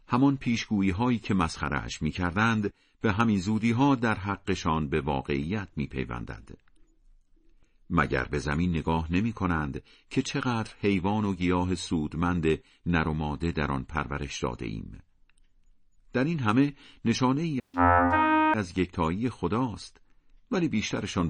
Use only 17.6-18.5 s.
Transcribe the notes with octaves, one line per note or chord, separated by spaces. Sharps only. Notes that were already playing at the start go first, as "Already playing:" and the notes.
F2
D#4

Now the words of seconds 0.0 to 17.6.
همان پیشگویی هایی که مسخرهش می کردند به همین زودی ها در حقشان به واقعیت می پیوندند. مگر به زمین نگاه نمی کنند که چقدر حیوان و گیاه سودمند نر و ماده در آن پرورش داده ایم. در این همه نشانه ای